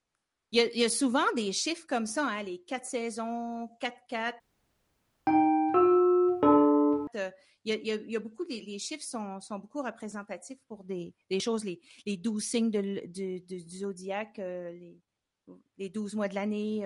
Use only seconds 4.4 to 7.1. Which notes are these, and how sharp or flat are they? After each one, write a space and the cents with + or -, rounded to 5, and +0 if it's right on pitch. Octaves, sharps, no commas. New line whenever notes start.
D#4 +0 G5 +0
F4 +45 E6 +0
D4 +0 A4 -30 C6 -35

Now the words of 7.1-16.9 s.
euh, il, y a, il, y beaucoup, les, les chiffres sont, sont beaucoup représentatifs pour des, des choses, les, les 12 signes de, l- de- de- du zodiaque, euh, les, les 12 mois de l'année.